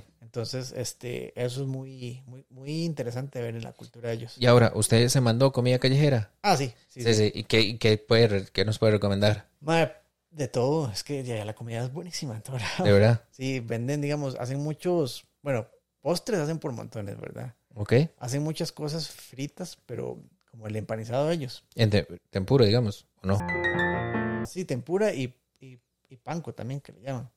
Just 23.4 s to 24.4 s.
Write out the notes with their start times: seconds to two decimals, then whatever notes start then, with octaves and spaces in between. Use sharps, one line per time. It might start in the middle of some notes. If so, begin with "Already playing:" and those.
Already playing: F2
23.49 B6
23.54 F3
23.64 A#6
23.74 F2 A6
23.94 A#2
24.14 A3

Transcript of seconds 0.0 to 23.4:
Entonces, este, eso es muy, muy, muy interesante ver en la cultura de ellos. Y ahora, ¿usted se mandó comida callejera? Ah, sí, sí, Sí, sí. ¿Y qué, qué, puede, qué nos puede recomendar? Mae, De todo, es que ya la comida es buenísima. De verdad. Sí, venden, digamos, hacen muchos, bueno, postres hacen por montones, ¿verdad? Ok. Hacen muchas cosas fritas, pero como el empanizado de ellos. En te- tempura, digamos, ¿o no?